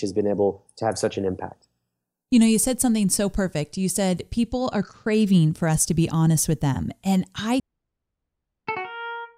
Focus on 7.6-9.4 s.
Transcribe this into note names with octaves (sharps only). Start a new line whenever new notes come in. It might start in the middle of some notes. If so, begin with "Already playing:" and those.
A4
F#4
A#4